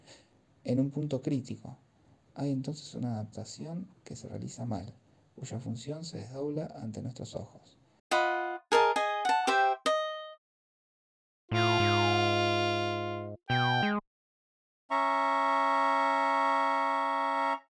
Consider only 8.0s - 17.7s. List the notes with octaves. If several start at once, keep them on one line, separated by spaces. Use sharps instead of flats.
F4 D#5 F#5 B5
G#4 A#4 D#5 A5
G#4 D#5 G#5
F#5 A5
G4 C5 E5 G5
D#5
A2 F4
G#2
B2 G5
G#3
C#4 E5 A#5 C#6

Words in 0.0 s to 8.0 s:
En un punto crítico, hay entonces una adaptación que se realiza mal, cuya función se desdobla ante nuestros ojos.